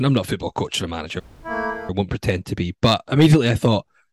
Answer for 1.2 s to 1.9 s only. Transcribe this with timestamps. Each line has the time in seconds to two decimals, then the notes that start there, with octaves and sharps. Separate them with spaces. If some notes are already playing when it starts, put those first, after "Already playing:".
1.44 E4
1.47 A#3
1.50 A3